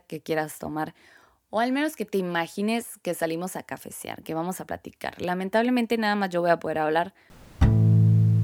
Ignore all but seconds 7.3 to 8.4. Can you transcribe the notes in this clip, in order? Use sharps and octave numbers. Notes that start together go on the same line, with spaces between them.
A2 E3